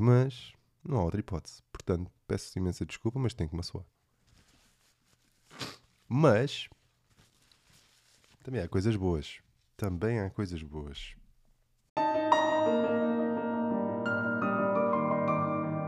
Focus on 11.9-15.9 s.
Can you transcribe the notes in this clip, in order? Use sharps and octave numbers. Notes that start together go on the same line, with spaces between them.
D#4 A5
D#4
D#4 A#5
D#4
A#3
A#3
D#4
D#4
A#3
D#4
G3
A#2
A#2 F6
D#4
G3 D#6
G3
A#3 D6
D#3 C6
D#4 C6
D#3 D6
D#3
D#3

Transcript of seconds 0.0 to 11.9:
Mas não há outra hipótese. Portanto, peço imensa desculpa, mas tenho que me assoar. Mas também há coisas boas. Também há coisas boas.